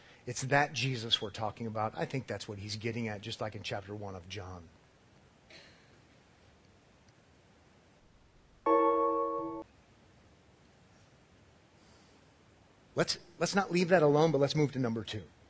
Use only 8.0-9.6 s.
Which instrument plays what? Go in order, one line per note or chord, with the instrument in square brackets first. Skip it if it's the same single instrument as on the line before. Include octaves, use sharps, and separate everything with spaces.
[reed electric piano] E4 A#4 C#5 A5 C#6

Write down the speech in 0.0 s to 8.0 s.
It's that Jesus we're talking about. I think that's what he's getting at, just like in chapter 1 of John.